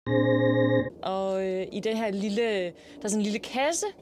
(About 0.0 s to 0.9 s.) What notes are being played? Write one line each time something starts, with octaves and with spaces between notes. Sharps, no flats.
A#2 C4 D4 G#4 C5 A#6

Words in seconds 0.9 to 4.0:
Og øh, i det her lille, der er sådan en lille kasse.